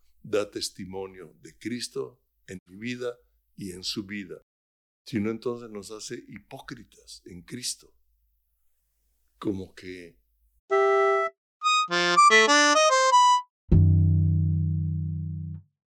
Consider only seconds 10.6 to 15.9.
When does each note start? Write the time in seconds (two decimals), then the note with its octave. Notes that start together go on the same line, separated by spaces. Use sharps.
10.71 G4 E5
11.64 D#6
11.91 F3
12.17 D6
12.30 A3
12.48 D4
12.75 D#5
12.90 C5
13.12 B5
13.72 F#2 D#3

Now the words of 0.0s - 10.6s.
da testimonio de Cristo en mi vida y en su vida. Si no, entonces nos hace hipócritas en Cristo. como que